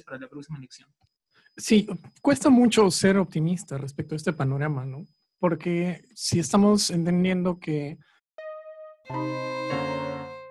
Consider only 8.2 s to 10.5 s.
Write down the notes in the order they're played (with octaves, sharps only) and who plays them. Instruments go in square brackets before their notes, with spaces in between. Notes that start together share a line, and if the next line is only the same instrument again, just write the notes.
[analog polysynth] D#5
[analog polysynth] C3 D#4 [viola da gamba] C5 [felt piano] A5 B5
[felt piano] F#2 D3 A#3 [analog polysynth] C#5 A#5